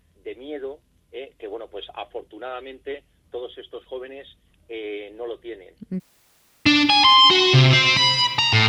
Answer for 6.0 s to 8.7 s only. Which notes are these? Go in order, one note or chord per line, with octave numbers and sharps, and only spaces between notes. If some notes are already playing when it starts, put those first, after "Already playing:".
D4
G#5
C6
F#4
C3
C4
B5
A#5
A2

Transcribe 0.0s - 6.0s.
de miedo, que bueno, pues afortunadamente todos estos jóvenes no lo tienen.